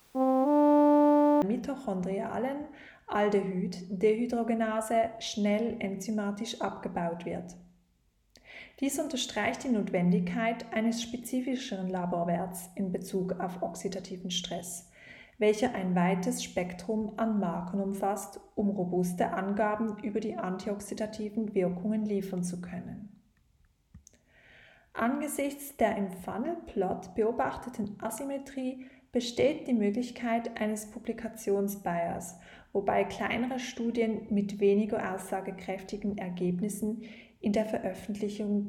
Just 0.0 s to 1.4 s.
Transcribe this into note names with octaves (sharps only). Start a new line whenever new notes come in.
C4
D4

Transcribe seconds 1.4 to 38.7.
mitochondrialen Aldehyd-Dehydrogenase schnell enzymatisch abgebaut wird. Dies unterstreicht die Notwendigkeit eines spezifischeren Laborwerts in Bezug auf oxidativen Stress, welcher ein weites Spektrum an Markern umfasst, um robuste Angaben über die antioxidativen Wirkungen liefern zu können. Angesichts der im Funnel-Plot beobachteten Asymmetrie besteht die Möglichkeit eines Publikationsbias, wobei kleinere Studien mit weniger aussagekräftigen Ergebnissen in der Veröffentlichung